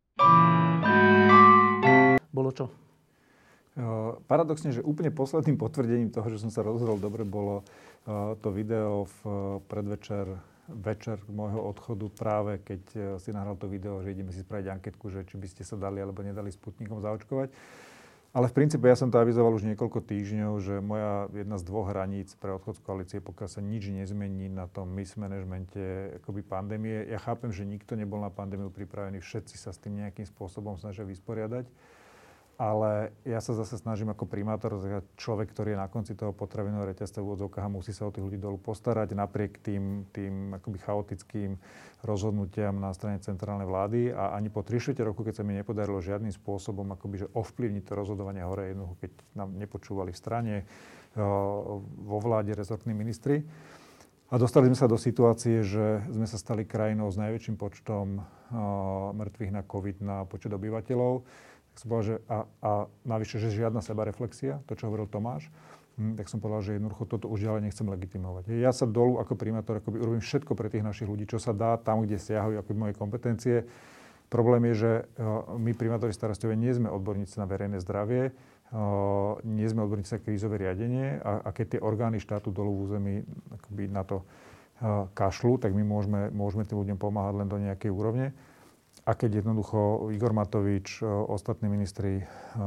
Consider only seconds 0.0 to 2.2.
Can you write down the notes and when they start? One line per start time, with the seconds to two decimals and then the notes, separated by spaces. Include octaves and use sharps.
0.19 A#2 C#3 E3 C#5 B5 D6
0.83 G#2 A3 F#4 D#5 B5 G6
1.29 G#5 B5 C6 D6 B6
1.83 C3 G4 F5 A5 B6